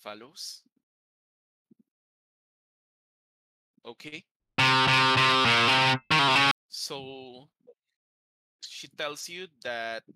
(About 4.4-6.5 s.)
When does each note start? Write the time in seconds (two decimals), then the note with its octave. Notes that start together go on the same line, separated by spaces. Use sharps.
4.59 C3
4.88 C3
5.17 C3
5.45 A#2
5.68 C3
6.11 D#3
6.19 C#3
6.28 C3
6.35 C#3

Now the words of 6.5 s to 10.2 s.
so she tells you that